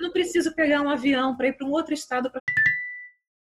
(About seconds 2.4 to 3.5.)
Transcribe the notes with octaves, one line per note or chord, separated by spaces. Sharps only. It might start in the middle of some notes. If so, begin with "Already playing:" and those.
B6
A6
B6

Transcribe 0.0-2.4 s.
não preciso pegar um avião para ir para um outro estado para